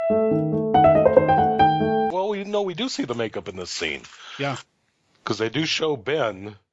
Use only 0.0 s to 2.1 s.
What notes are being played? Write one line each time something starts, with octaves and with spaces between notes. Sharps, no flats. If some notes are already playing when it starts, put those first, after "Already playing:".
Already playing: E5
A3
D#3
A3
D#3 F#5
E5
A3 D#5
C5
D#3 C5
G5
A3 F#5
D#3 G5
A3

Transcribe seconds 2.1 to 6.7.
Well, we know we do see the makeup in this scene Yeah. because they do show Ben.